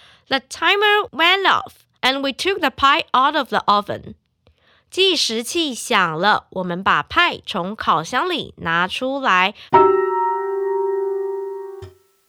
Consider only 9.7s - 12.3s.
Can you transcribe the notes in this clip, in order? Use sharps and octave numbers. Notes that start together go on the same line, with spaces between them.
F#4 G4 A#5 E6